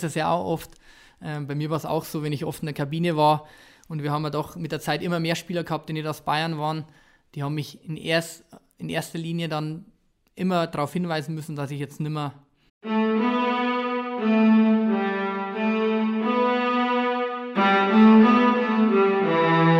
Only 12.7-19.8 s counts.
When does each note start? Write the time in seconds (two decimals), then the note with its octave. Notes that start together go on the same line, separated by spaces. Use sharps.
12.85 A3
13.19 B3
14.20 A3
14.87 G3
15.54 A3
16.22 B3
17.56 G3
17.91 A3
18.24 B3
18.57 A3
18.91 G3
19.24 E3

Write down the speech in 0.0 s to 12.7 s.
das ja auch oft. Ähm, bei mir war es auch so, wenn ich oft in der Kabine war und wir haben ja doch mit der Zeit immer mehr Spieler gehabt, die nicht aus Bayern waren. Die haben mich in, erst, in erster Linie dann immer darauf hinweisen müssen, dass ich jetzt nimmer